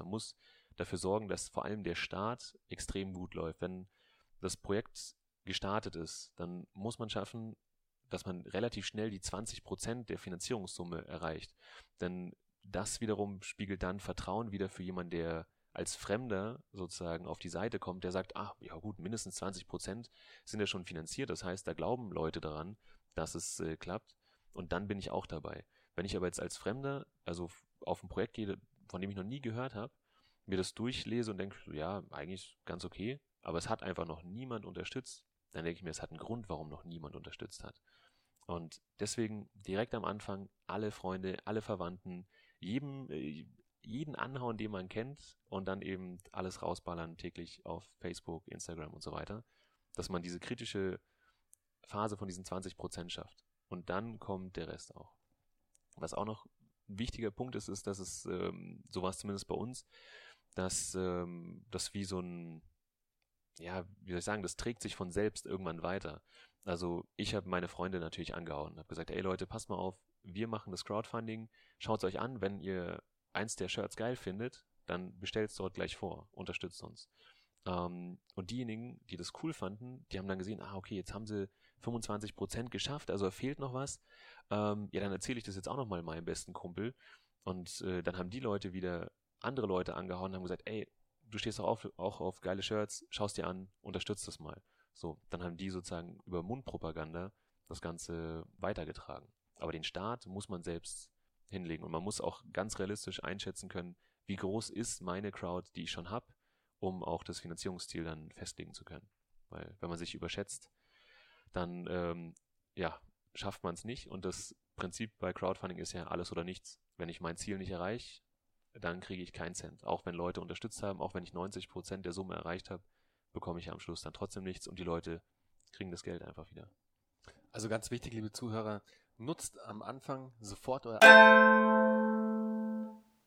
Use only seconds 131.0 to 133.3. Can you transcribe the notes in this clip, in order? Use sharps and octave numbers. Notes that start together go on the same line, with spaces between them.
A3 C5 A5